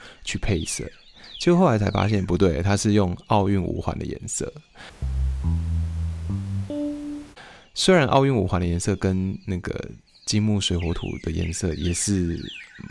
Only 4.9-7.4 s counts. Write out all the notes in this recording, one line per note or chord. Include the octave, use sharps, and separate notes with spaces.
C2
E2
G2
D4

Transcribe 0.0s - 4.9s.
去配色，结果后来才发现不对，它是用奥运五环的颜色。